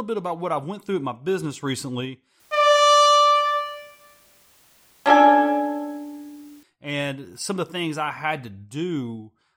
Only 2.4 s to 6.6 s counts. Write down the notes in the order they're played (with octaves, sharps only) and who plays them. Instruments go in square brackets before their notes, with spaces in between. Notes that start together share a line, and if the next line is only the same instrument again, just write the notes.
[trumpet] D5
[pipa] C#4 D4 A4 G#5